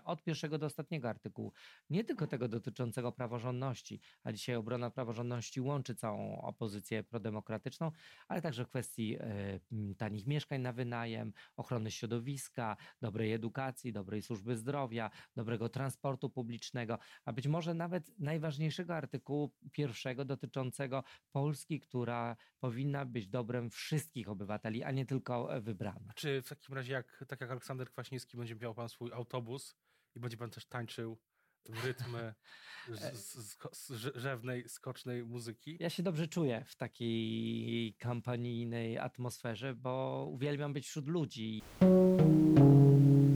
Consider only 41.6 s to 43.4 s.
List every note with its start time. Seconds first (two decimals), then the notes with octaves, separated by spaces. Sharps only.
41.81 F#3
42.19 D#3
42.57 C#3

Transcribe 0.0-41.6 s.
Od pierwszego do ostatniego artykułu. Nie tylko tego dotyczącego praworządności, a dzisiaj obrona praworządności łączy całą opozycję prodemokratyczną, ale także kwestii e, tanich mieszkań na wynajem, ochrony środowiska, dobrej edukacji, dobrej służby zdrowia, dobrego transportu publicznego, a być może nawet najważniejszego artykułu pierwszego, dotyczącego Polski, która powinna być dobrem wszystkich obywateli, a nie tylko wybranych. Czy w takim razie, jak, tak jak Aleksander Kwaśniewski, będzie miał pan swój autobus i będzie pan też tańczył w rytmy rzewnej, skocznej muzyki. Ja się dobrze czuję w takiej kampanijnej atmosferze, bo uwielbiam być wśród ludzi.